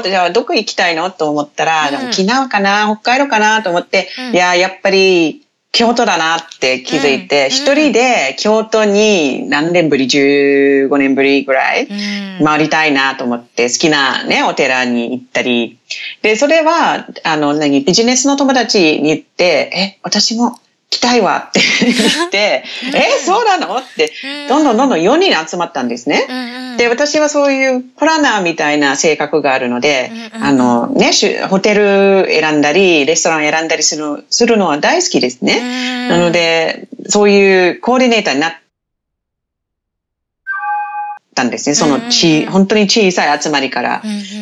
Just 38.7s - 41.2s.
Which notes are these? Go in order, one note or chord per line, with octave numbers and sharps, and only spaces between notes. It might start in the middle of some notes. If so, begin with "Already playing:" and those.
G6
D6
G#5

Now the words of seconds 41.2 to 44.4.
たんですね。そのち、本当に小さい集まりから。